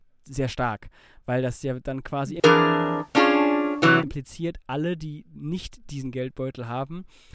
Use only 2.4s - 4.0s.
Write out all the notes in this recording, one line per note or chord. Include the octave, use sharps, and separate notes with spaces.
F2 E3 D4 G#4 A#4
C#4 D4 F4 G#4
C3 E3 F#3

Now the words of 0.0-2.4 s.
sehr stark, weil das ja dann quasi mhm.